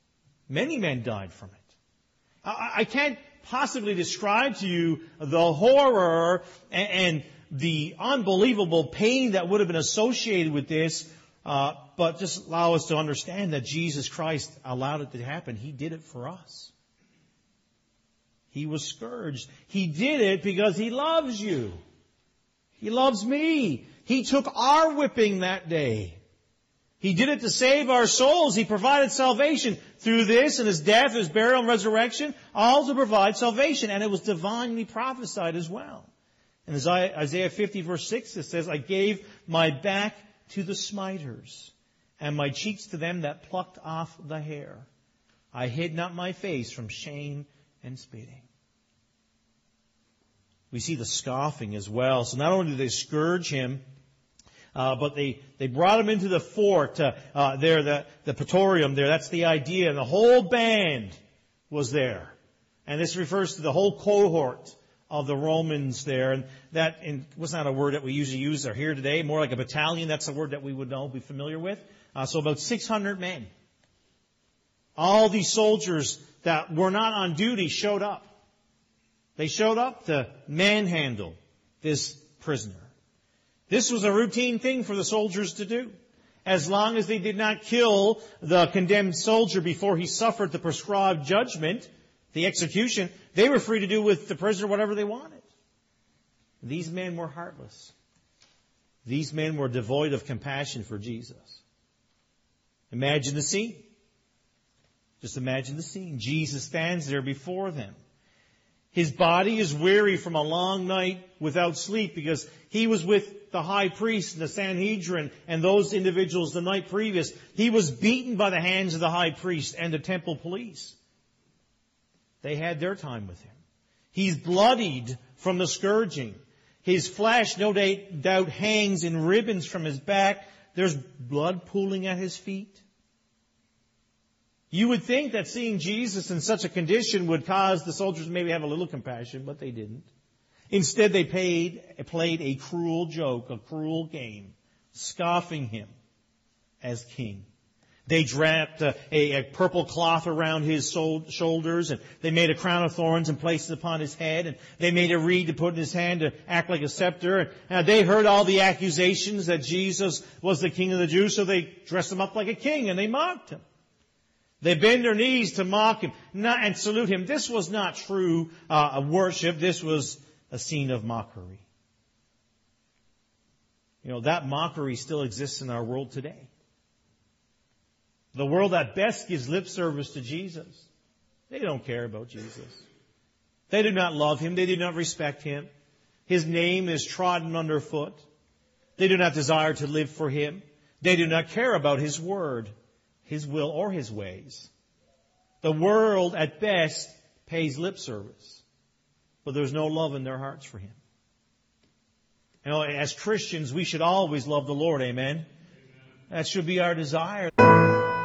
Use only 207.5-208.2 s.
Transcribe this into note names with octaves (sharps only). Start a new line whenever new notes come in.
A2 E3 B4